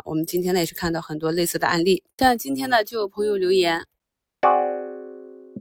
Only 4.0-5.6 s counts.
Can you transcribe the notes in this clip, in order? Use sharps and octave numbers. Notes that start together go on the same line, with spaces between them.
C4 F#4 G#4 D5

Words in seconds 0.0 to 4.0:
我们今天呢也是看到很多类似的案例，但今天呢就有朋友留言。